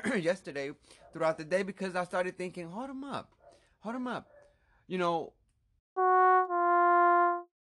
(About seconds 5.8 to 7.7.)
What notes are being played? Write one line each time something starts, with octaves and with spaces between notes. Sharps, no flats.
F#4
F4